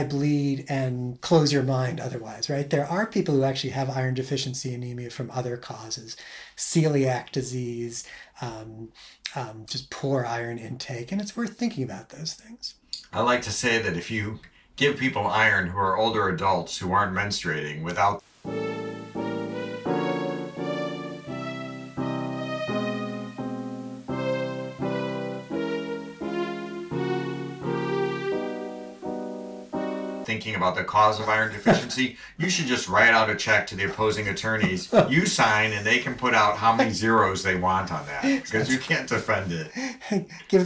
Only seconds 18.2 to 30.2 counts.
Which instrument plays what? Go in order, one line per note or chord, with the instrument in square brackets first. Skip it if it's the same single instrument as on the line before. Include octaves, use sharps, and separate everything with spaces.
[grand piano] A2 E3 G3 A#3 C#4 [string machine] A4
[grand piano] A2 E3 G3 A#3 C#4 [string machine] A#4
[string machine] B4
[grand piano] D3 F3 A#3 C#4 F#4 [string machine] C#5
[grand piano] D3 F3 A#3 C#4 F#4 [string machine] D5
[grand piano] C3 E3 G3 C4 [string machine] E5
[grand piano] C3 E3 G3 C4 [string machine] D#5
[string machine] D#5
[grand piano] B2 G#3 C4
B2 G#3 C4
[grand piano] C3 E3 G3 C4 [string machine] C5
[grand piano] C3 E3 G3 C4 [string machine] B4
[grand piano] E3 G#3 C#4 E4 [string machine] A#4
[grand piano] E3 G#3 C#4 E4 [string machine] F4
[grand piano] C#3 F3 A#3 [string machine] F#4
[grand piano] C#3 F3 A#3 [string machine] G4
[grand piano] G3 B3 D#4 F#4
G3 B3 D#4 F#4
[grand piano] G3 C4 D#4 [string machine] F#4